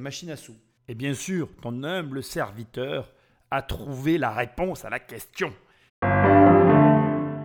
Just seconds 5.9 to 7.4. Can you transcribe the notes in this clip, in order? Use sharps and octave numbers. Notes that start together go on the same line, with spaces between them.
G1
G2 G3 D4
F2
D3 A3